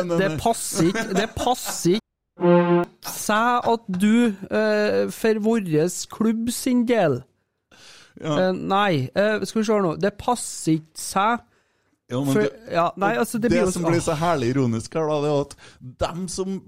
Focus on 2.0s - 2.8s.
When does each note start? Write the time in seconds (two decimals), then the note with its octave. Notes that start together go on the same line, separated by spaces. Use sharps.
2.42 F3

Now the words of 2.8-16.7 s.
ikke seg at du, uh, for vår klubb sin del Ja. uh, Nei, uh, skal vi se nå. Det passer ikke seg Ja, men for, du- ja, Nei, altså, det det blir som blir så herlig ironisk her, da, det er at dem som